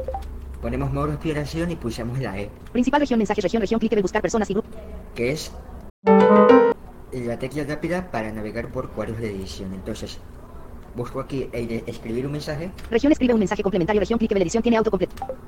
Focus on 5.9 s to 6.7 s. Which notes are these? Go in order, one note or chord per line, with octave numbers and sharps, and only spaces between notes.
G3 A4
B4
G#3
B4
C4 A#4